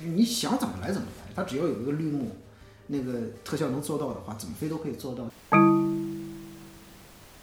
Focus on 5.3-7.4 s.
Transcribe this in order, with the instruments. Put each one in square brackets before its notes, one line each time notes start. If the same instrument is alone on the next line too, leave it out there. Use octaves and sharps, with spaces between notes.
[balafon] D3 G3 E4